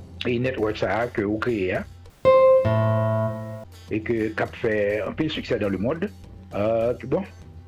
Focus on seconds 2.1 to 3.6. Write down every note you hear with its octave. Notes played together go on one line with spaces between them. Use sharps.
C5
A2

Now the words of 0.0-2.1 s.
e network sa ke ou kreye ya,